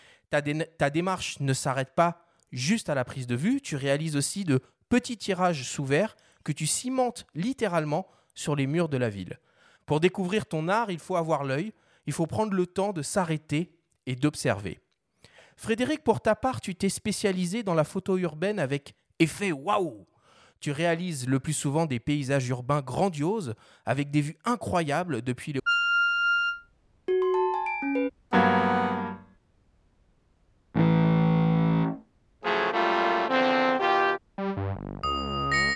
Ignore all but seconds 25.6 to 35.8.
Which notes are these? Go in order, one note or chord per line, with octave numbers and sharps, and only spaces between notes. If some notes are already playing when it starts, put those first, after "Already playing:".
F6
F#4
C6
A5
G#5
D7
C#4
B4
G2 F#3 A#3 B3
A1 E3
A2 C#3 F3 F#3 A3 G#4
F#2 A#2 G3 A3 F4
E2 D3 F3 C4
B2 D#3 F4 G4
G3
G2
G1
C#2 D#6
A#6 C#7